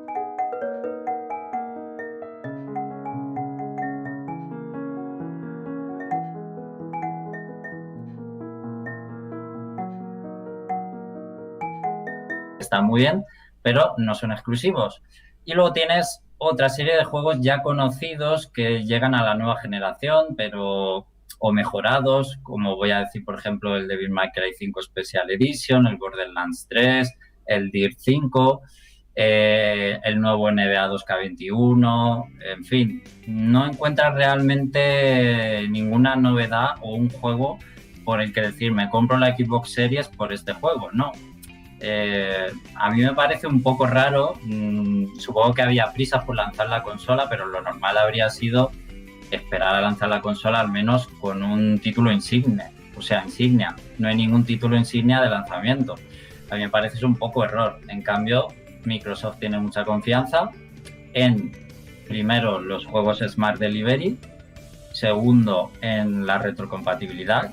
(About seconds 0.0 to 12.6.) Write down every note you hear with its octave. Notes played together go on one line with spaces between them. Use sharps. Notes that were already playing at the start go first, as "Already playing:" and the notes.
Already playing: B3 D#4
G#5
G#4 F#5
D#5 F#5
B4
A#3 C#5
D#4 B4
A#4 F#5
E5 G#5
A#3 F#5
D#4
A#4 E5
E5
C#3 D#5
G#3
F#5
C#4
G#5
C#3
C#3 F#5
G#3 F#5
F#5
C#4 E5
C#3 E5
E3 G#5
A#3
C#4
F#4
E3
A#3
C#4
F#4
E5
E3 F#5
G#3
B3
E3
G#5
E3 F#5
G#3
E5
B3
E5
E3
A#2
A#3
E4
A#2
A#2 E5
A#3
E4
A#2
F#3 F#5
A#3
D#4
A#4
F#3 F#5
A#3
D#4
A#4
E3 G#5
G#3 F#5
B3 E5
E4 E5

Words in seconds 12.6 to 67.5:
están muy bien, pero no son exclusivos. Y luego tienes otra serie de juegos ya conocidos que llegan a la nueva generación, pero o mejorados, como voy a decir, por ejemplo, el Devil May Cry 5 Special Edition, el Borderlands 3, el Dirt 5, eh, el nuevo NBA 2K21, en fin, no encuentras realmente ninguna novedad o un juego por el que decir me compro la Xbox Series por este juego, no. Eh, a mí me parece un poco raro, mm, supongo que había prisa por lanzar la consola, pero lo normal habría sido esperar a lanzar la consola al menos con un título insignia, o sea, insignia. No hay ningún título insignia de lanzamiento. A mí me parece un poco error. En cambio, Microsoft tiene mucha confianza en, primero, los juegos Smart Delivery, segundo, en la retrocompatibilidad.